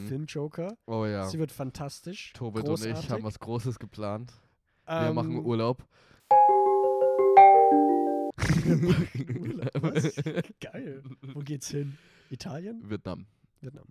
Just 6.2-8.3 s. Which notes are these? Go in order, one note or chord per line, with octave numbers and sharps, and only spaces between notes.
C5 G#5
G4
G4
C5
C5
G4
D5 G5
A#4
D4
F4
D5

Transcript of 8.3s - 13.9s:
Urlaub, was? Geil. Wo geht's hin? Italien? Vietnam. Vietnam,